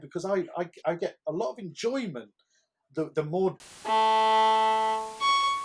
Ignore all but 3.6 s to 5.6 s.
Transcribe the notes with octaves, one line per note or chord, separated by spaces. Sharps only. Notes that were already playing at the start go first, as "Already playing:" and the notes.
A3
C#6